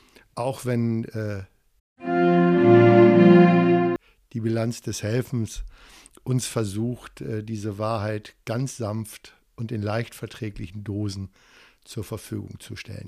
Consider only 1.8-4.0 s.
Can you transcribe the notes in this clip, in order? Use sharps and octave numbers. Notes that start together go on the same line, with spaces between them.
F3 C4 F4
A#2 G3 D4 F4
F3 C4 F4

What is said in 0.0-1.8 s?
Auch wenn äh,